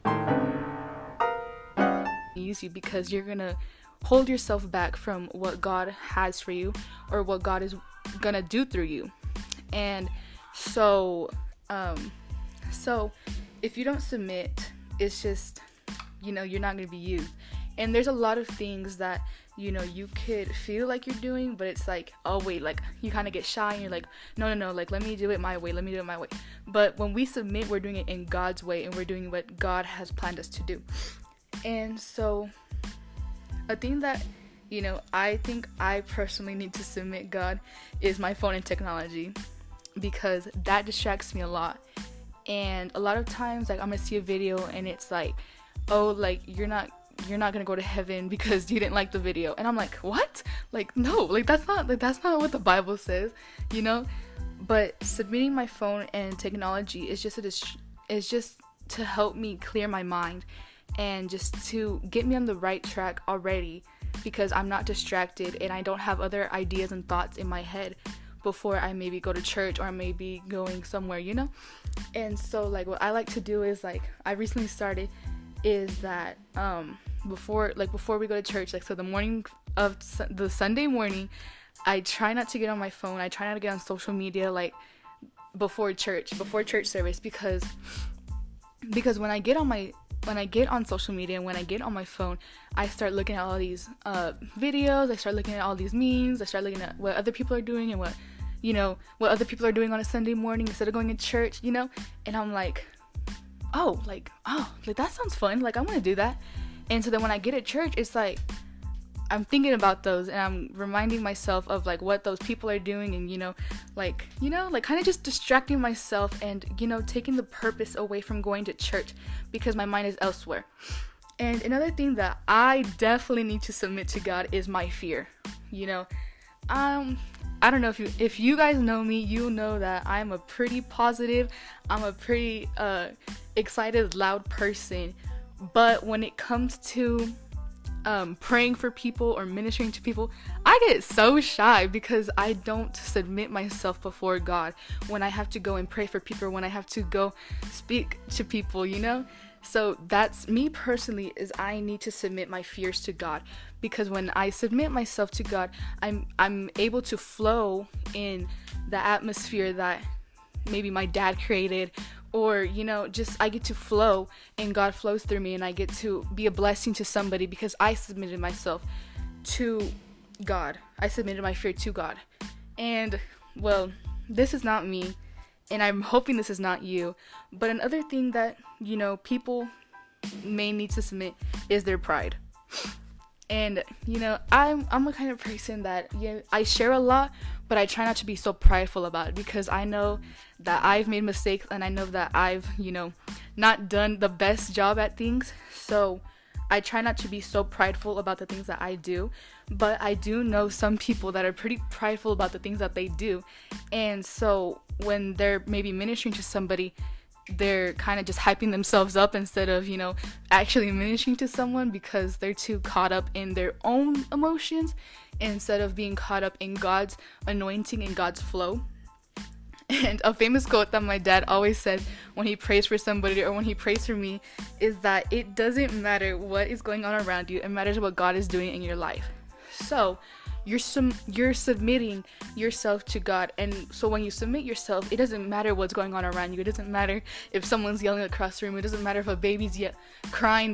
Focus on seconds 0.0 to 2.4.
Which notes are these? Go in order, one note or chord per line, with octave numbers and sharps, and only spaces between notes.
A2 D#3 C6
G#1 C#2 D3 C4 B4
A#4 B4 F5 A#5 D#6
G3 C#4 F4 B4 D#5 F#5
A5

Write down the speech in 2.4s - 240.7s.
to use you because you're going to hold yourself back from what God has for you or what God is going to do through you. And so um so if you don't submit, it's just you know you're not going to be used. And there's a lot of things that you know you could feel like you're doing but it's like oh wait like you kind of get shy and you're like no no no like let me do it my way let me do it my way. But when we submit we're doing it in god's way and we're doing what god has planned us to do. And so a thing that you know i think i personally need to submit god is my phone and technology because that distracts me a lot. And a lot of times like i'm gonna see a video and it's like oh like you're not you're not gonna go to heaven because you didn't like the video. And i'm like what? Like no like that's not like that's not what the bible says you know? But submitting my phone and technology is just a dist- is just to help me clear my mind and just to get me on the right track already because i'm not distracted and i don't have other ideas and thoughts in my head before i maybe go to church or maybe going somewhere you know? And so like what i like to do is like i recently started is that um before like before we go to church like so the morning of su- the sunday morning i try not to get on my phone. I try not to get on social media like before church before church service because because when i get on my when i get on social media and when i get on my phone i start looking at all these uh videos. I start looking at all these memes. I start looking at what other people are doing and what you know what other people are doing on a sunday morning instead of going to church you know? And i'm like oh, like, oh, like that sounds fun. Like, I want to do that. And so then when I get at church, it's like, I'm thinking about those and I'm reminding myself of like what those people are doing and you know like you know like kind of just distracting myself and you know taking the purpose away from going to church because my mind is elsewhere. And another thing that I definitely need to submit to God is my fear. You know, um I don't know if you if you guys know me, you know that I'm a pretty positive, I'm a pretty uh excited, loud person. But when it comes to um, praying for people or ministering to people, I get so shy because I don't submit myself before God when I have to go and pray for people, when I have to go speak to people, you know? So that's me personally is I need to submit my fears to God because when I submit myself to God, I'm I'm able to flow in the atmosphere that maybe my dad created or you know just I get to flow and God flows through me and I get to be a blessing to somebody because I submitted myself to God. I submitted my fear to God. And well, this is not me and I'm hoping this is not you. But another thing that, you know, people may need to submit is their pride. And you know, I'm I'm a kind of person that know, I share a lot, but I try not to be so prideful about it because I know that I've made mistakes and I know that I've, you know, not done the best job at things. So I try not to be so prideful about the things that I do, but I do know some people that are pretty prideful about the things that they do. And so when they're maybe ministering to somebody, they're kind of just hyping themselves up instead of, you know, actually ministering to someone because they're too caught up in their own emotions instead of being caught up in God's anointing and God's flow. And a famous quote that my dad always said when he prays for somebody or when he prays for me is that it doesn't matter what is going on around you, it matters what God is doing in your life. So, you're sum- you're submitting yourself to God. And so when you submit yourself, it doesn't matter what's going on around you. It doesn't matter if someone's yelling across the room. It doesn't matter if a baby's yet crying